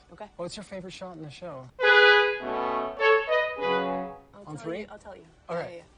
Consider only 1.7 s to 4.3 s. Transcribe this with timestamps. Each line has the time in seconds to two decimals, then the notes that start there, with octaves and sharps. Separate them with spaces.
1.81 G#4 B4
2.40 B2 A3 C#4
2.98 A4 C#5
3.27 B4 D#5
3.57 C#3 F#3 C#4 G#4 B4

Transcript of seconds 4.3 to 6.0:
I'll on tell three? You, I'll tell you. All right.